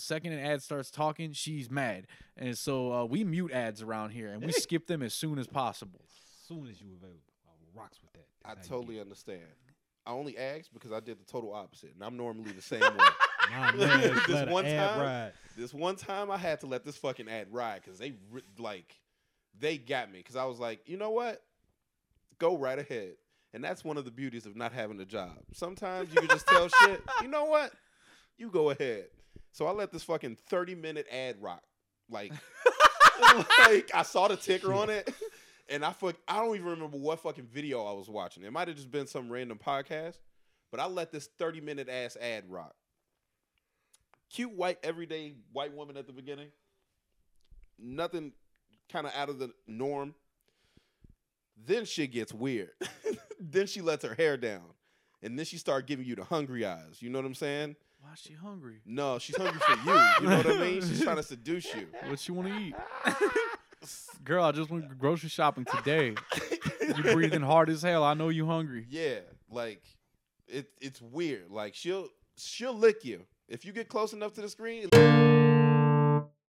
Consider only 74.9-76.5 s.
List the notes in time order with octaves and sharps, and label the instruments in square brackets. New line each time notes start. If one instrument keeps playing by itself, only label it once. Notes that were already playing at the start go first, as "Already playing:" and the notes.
[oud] D3 A#3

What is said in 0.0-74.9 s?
second an ad starts talking, she's mad. And so uh, we mute ads around here and we skip them as soon as possible. As soon as you available, I rocks with that. I That's how you totally understand. I only asked because I did the total opposite, and I'm normally the same way. Man, This one time- ride. This one time I had to let this fucking ad ride because they like they got me because I was like, you know what? Go right ahead. And that's one of the beauties of not having a job. Sometimes you can just tell shit. You know what? You go ahead. So I let this fucking thirty minute ad rock. Like, like I saw the ticker on it, and I fuck, I don't even remember what fucking video I was watching. It might have just been some random podcast, but I let this thirty minute ass ad rock cute white everyday white woman at the beginning. Nothing kind of out of the norm. Then shit gets weird. then she lets her hair down. And then she start giving you the hungry eyes. You know what I'm saying? Why is she hungry? No, she's hungry for you. You know what I mean? She's trying to seduce you. What she want to eat? Girl, I just went grocery shopping today. you breathing hard as hell. I know you hungry. Yeah, like it it's weird. Like she'll she'll lick you. If you get close enough to the screen, it